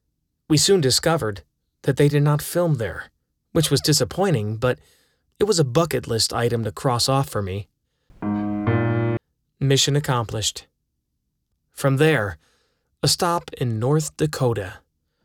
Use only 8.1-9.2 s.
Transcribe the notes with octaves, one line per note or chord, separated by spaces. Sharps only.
G#2
A#2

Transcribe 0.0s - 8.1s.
We soon discovered that they did not film there, which was disappointing, but it was a bucket list item to cross off for me.